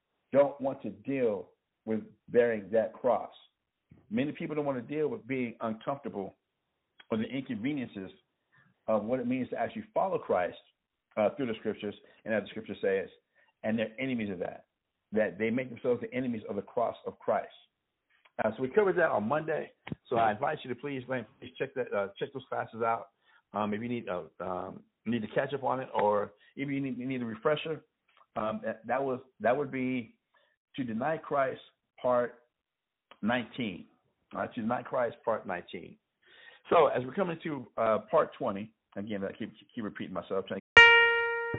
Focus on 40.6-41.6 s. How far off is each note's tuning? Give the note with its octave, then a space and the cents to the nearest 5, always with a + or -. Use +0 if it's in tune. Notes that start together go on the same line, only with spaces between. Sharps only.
A#4 +0